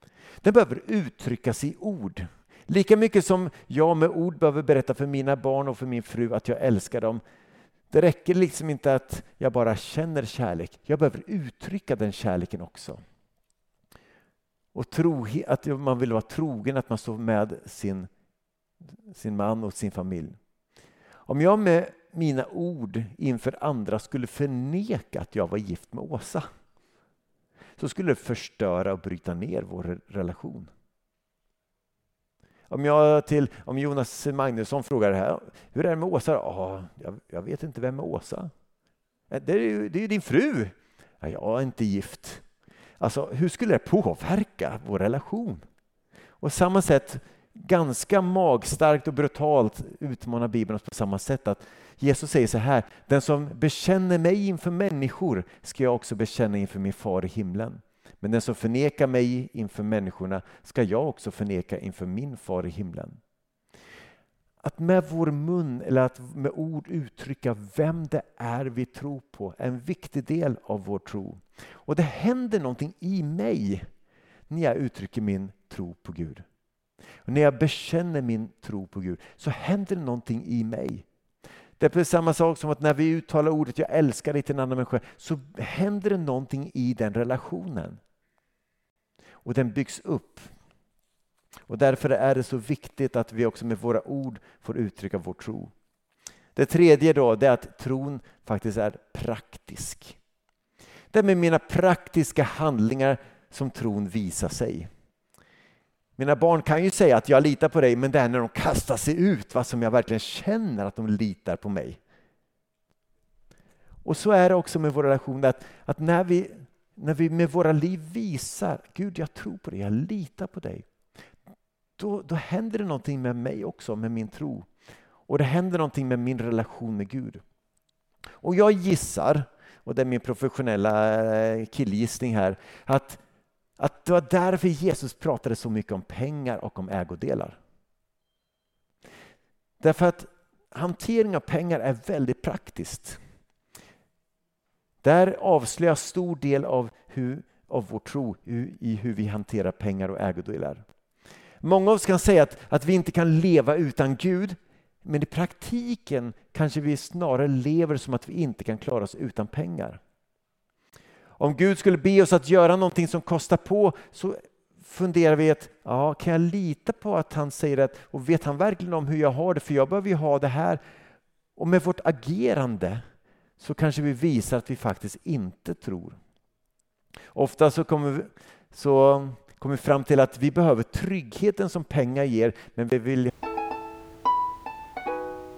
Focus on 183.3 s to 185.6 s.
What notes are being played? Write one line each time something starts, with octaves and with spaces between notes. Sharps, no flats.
E4 A4 A5
G#5
A5
B5
A5
F#5
D#4 F#4 B4 G#5